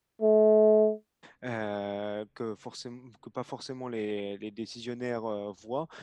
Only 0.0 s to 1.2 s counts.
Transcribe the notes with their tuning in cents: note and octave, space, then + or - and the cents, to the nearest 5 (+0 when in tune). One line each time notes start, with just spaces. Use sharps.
A3 -40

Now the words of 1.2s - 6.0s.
euh, que forcément, que pas forcément les, décisionnaires voient.